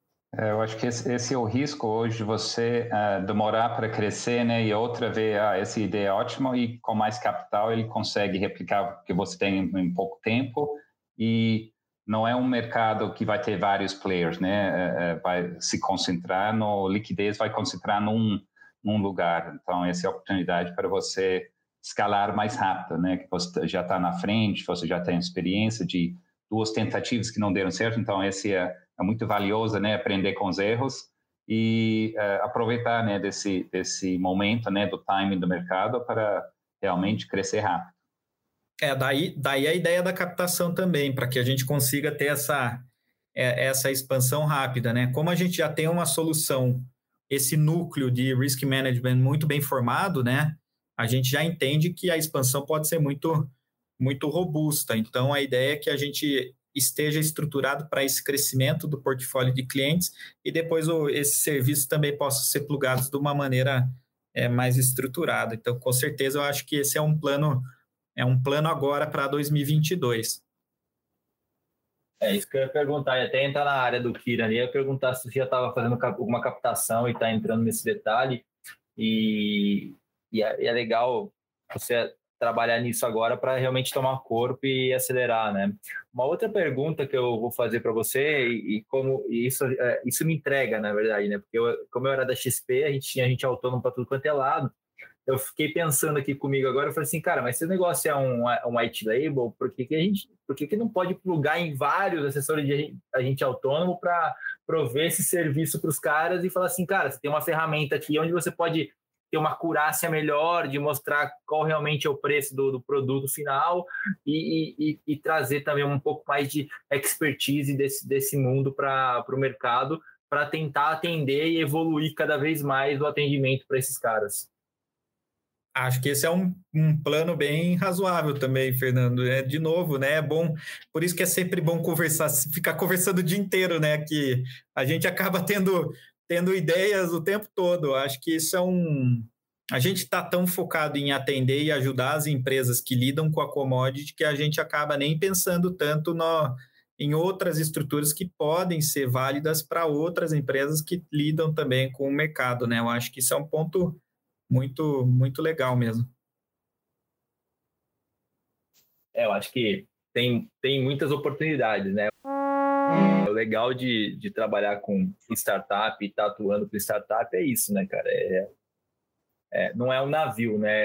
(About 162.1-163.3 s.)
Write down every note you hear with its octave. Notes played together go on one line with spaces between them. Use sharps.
C#4
E3 G3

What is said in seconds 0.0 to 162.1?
É, eu acho que esse, é o risco hoje de você uh, demorar para crescer, né? E outra ver, ah, essa ideia é ótima e com mais capital ele consegue replicar o que você tem em, pouco tempo e não é um mercado que vai ter vários players, né? É, é vai se concentrar no liquidez, vai concentrar num num lugar. Então, essa é a oportunidade para você escalar mais rápido, né? Que você já está na frente, você já tem experiência de duas tentativas que não deram certo. Então, esse é, é muito valioso, né? Aprender com os erros e uh, aproveitar, né? Desse desse momento, né? Do timing do mercado para realmente crescer rápido. É daí daí a ideia da captação também para que a gente consiga ter essa é, essa expansão rápida, né? Como a gente já tem uma solução esse núcleo de risk management muito bem formado, né, a gente já entende que a expansão pode ser muito, muito robusta. Então, a ideia é que a gente esteja estruturado para esse crescimento do portfólio de clientes e depois o, esses serviços também possam ser plugados de uma maneira é, mais estruturada. Então, com certeza, eu acho que esse é um plano, é um plano agora para 2022. É isso que eu ia perguntar, e até entrar na área do Kira ali, ia perguntar se você já estava fazendo alguma captação e está entrando nesse detalhe, e, e, é, e, é, legal você trabalhar nisso agora para realmente tomar corpo e acelerar, né? Uma outra pergunta que eu vou fazer para você, e, e, como e isso, é, isso me entrega, na verdade, né? Porque eu, como eu era da XP, a gente tinha a gente autônomo para tudo quanto é lado, eu fiquei pensando aqui comigo agora, eu falei assim, cara, mas se o negócio é um, um white label, por que, que a gente, por que, que não pode plugar em vários assessores de agente autônomo para prover esse serviço para os caras e falar assim, cara, você tem uma ferramenta aqui onde você pode ter uma curácia melhor, de mostrar qual realmente é o preço do, do produto final e, e, e, trazer também um pouco mais de expertise desse, desse mundo para o mercado, para tentar atender e evoluir cada vez mais o atendimento para esses caras. Acho que esse é um, um plano bem razoável também, Fernando. É de novo, né? É bom, por isso que é sempre bom conversar, ficar conversando o dia inteiro, né? Que a gente acaba tendo, tendo ideias o tempo todo. Acho que isso é um. A gente está tão focado em atender e ajudar as empresas que lidam com a commodity que a gente acaba nem pensando tanto no, em outras estruturas que podem ser válidas para outras empresas que lidam também com o mercado, né? Eu acho que isso é um ponto muito, muito legal mesmo. É, eu acho que tem, tem muitas oportunidades, né?